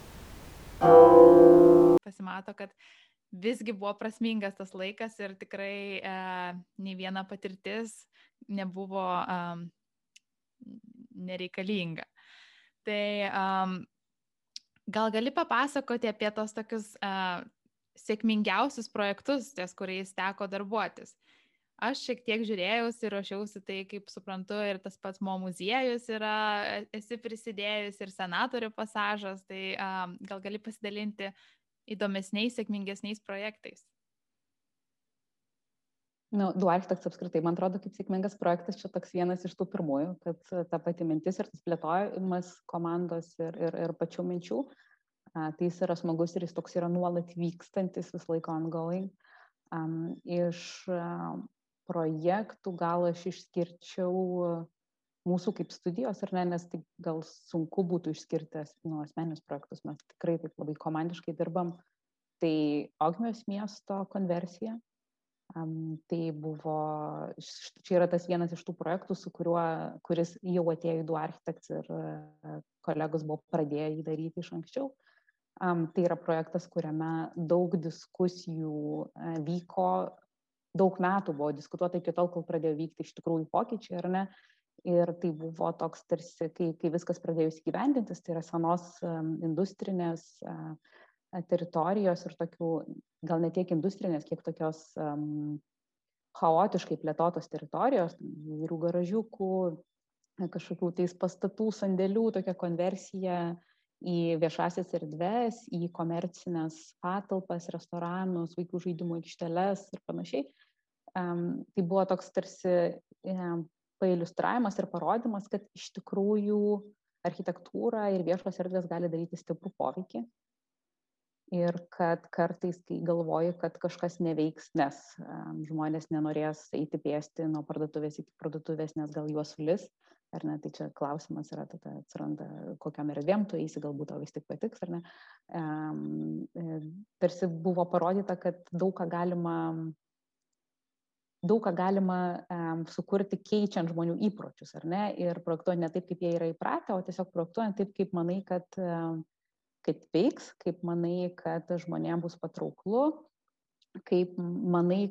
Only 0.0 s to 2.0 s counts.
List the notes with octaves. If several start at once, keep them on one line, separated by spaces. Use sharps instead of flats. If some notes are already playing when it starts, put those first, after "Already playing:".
G2 E3 F3 G5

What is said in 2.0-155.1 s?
pasimato, kad visgi buvo prasmingas tas laikas ir tikrai e, nei viena patirtis nebuvo e, nereikalinga. Tai um, gal gali papasakoti apie tos tokius uh, sėkmingiausius projektus, ties kuriais teko darbuotis. Aš šiek tiek žiūrėjausi ir ruošiausi tai, kaip suprantu, ir tas pats mo muziejus yra, e, esi prisidėjus ir senatorių pasažas, tai um, gal gali pasidalinti įdomesniais, sėkmingesniais projektais. Nu, du architektas apskritai, man atrodo, kaip sėkmingas projektas čia toks vienas iš tų pirmųjų, kad ta pati mintis ir tas plėtojimas komandos ir, ir, ir pačių minčių, a, tai jis yra smagus ir jis toks yra nuolat vykstantis, vis laiko ongoing. Um, iš um, projektų gal aš išskirčiau mūsų kaip studijos, ar ne, nes tai gal sunku būtų išskirti nu, asmeninius projektus, mes tikrai taip labai komandiškai dirbam. Tai Ogmios miesto konversija. Um, tai buvo, čia yra tas vienas iš tų projektų, su kuriuo, kuris jau atėjo į du architekts ir uh, kolegos buvo pradėję jį daryti iš anksčiau. Um, tai yra projektas, kuriame daug diskusijų uh, vyko daug metų buvo diskutuota iki tol, kol pradėjo vykti iš tikrųjų pokyčiai, ar ne? Ir tai buvo toks tarsi, kai, kai viskas pradėjo įsigyvendintis, tai yra senos industrinės uh, teritorijos ir tokių, gal ne tiek industrinės, kiek tokios um, chaotiškai plėtotos teritorijos, įvairių garažiukų, kažkokių tais pastatų, sandėlių, tokia konversija į viešasias erdves, į komercinės patalpas, restoranus, vaikų žaidimų aikšteles ir panašiai. Um, tai buvo toks tarsi um, pailustravimas ir parodimas, kad iš tikrųjų architektūra ir viešos erdvės gali daryti stiprų poveikį. Ir kad kartais, kai galvoji, kad kažkas neveiks, nes žmonės nenorės eiti pėsti nuo parduotuvės iki parduotuvės, nes gal juos sulis, ar ne, tai čia klausimas yra, tada atsiranda, kokiam erdvėm tu eisi, galbūt tau vis tik patiks, ar ne. Um, tarsi buvo parodyta, kad daug ką galima daug ką galima sukurti keičiant žmonių įpročius, ar ne, ir projektuojant ne taip, kaip jie yra įpratę, o tiesiog projektuojant taip, kaip manai, kad, kad veiks, kaip manai, kad žmonėms bus patrauklu, kaip manai,